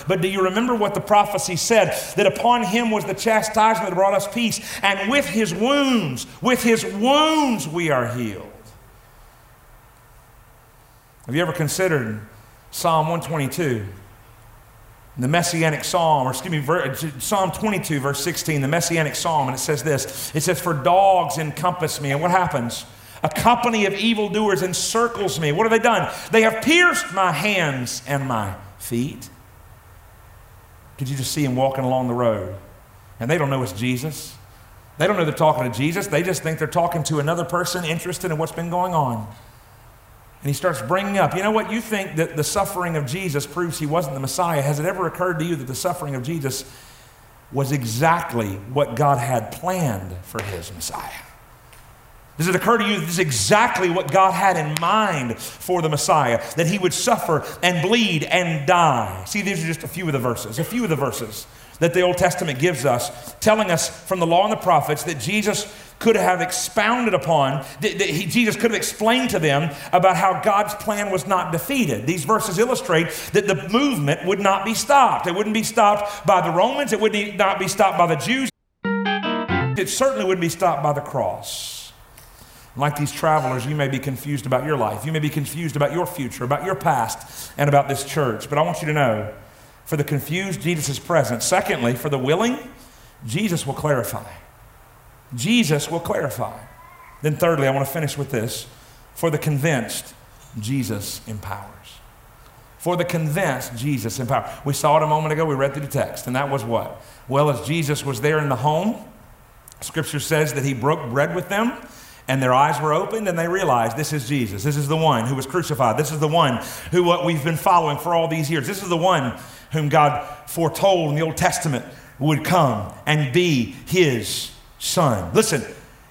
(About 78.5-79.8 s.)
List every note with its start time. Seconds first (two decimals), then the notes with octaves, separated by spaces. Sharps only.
78.85 G3 A#4
79.05 G#4 G5
79.23 A#3 D#4 E4
79.49 F#2 F#3 B3 C#4 F4 G4
79.61 C3 A4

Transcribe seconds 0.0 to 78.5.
but do you remember what the prophecy said? That upon him was the chastisement that brought us peace, and with his wounds, with his wounds we are healed. Have you ever considered Psalm 122? The Messianic Psalm, or excuse me, Psalm 22, verse 16, the Messianic Psalm, and it says this It says, For dogs encompass me. And what happens? A company of evildoers encircles me. What have they done? They have pierced my hands and my feet. Could you just see him walking along the road? And they don't know it's Jesus. They don't know they're talking to Jesus. They just think they're talking to another person interested in what's been going on. And he starts bringing up, you know what? You think that the suffering of Jesus proves he wasn't the Messiah. Has it ever occurred to you that the suffering of Jesus was exactly what God had planned for his Messiah? Does it occur to you that this is exactly what God had in mind for the Messiah? That he would suffer and bleed and die. See, these are just a few of the verses, a few of the verses that the Old Testament gives us, telling us from the law and the prophets that Jesus could have expounded upon, that, he, Jesus could have explained to them about how God's plan was not defeated. These verses illustrate that the movement would not be stopped. It wouldn't be stopped by the Romans, it would not be stopped by the Jews,